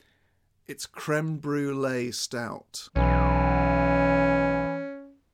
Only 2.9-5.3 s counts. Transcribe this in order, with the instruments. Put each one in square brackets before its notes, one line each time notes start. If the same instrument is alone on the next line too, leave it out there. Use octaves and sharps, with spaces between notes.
[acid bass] B1 [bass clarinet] E3 [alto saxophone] C#4